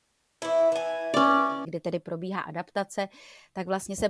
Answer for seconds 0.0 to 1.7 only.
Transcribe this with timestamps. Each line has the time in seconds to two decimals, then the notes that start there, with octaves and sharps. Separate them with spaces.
0.42 E3 E4
0.72 E3 G#5
1.14 C#4 D5